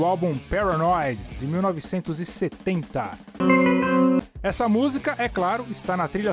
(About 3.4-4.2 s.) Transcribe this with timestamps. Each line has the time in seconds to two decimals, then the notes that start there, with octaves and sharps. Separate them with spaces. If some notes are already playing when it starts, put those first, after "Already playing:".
Already playing: F#3 C4
3.50 C5
3.66 B4
3.82 F#3 C4 C5